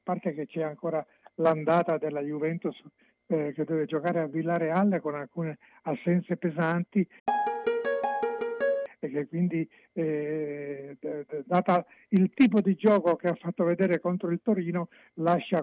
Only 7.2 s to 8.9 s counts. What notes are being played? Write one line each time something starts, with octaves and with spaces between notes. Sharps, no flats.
G#5
A#4
A#4
C#5
G#5
A#4
A#4
C#5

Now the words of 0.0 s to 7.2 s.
parte che c'è ancora l'andata della Juventus eh, che deve giocare a Villareal con alcune assenze pesanti